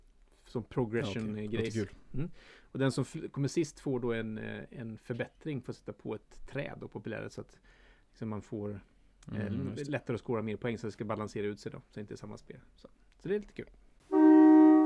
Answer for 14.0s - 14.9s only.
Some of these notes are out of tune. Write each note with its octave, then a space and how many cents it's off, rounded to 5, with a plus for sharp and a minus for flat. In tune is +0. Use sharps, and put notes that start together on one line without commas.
D#4 +0 F#4 +40